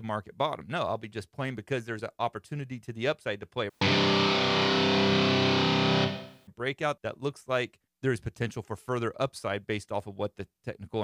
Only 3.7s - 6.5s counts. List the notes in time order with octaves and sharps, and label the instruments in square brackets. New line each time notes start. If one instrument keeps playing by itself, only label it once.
[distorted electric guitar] G2 C3